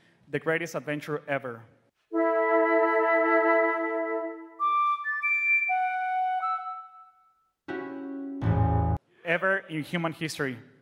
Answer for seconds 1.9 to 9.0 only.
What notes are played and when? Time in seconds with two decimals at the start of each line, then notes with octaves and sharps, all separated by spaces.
2.12 E4 A4
4.60 D6
5.05 A6
5.23 D7
5.69 F#5
6.42 E6
7.68 C#4 E4 F#4 G4
8.41 A1 E2 G#2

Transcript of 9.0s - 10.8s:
ever in human history,